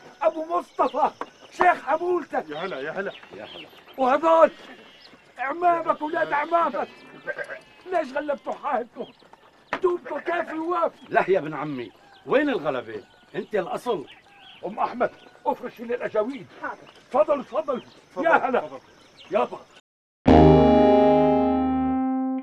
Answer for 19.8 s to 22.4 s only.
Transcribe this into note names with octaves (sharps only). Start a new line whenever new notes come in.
D#2 G#3 C4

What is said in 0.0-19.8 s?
أبو مصطفى شيخ حمولتك. يا هلا يا هلا. وهذول إعمامك ولاد إعمامك. ليش غلبتوا حالكم دوبكم كيف الوافي لا يا ابن عمي وين الغلبة؟ أنت الأصل. أم أحمد افرشي للاجاويد تفضل تفضل. يا هلا. يابا